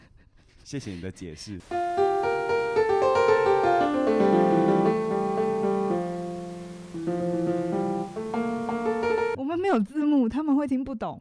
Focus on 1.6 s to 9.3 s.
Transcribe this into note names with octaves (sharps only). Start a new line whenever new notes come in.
F4
G4
A#4
A#4
A4
G4
C5
A#4
A4
G4
F4
D4
C4
A3
G3
F3
E3
G3
A3
G3
A3
G3
F3
E3
F3
F3
E3
F3
G3
A3
A#3
A#3
A4
A#4
A4
A#4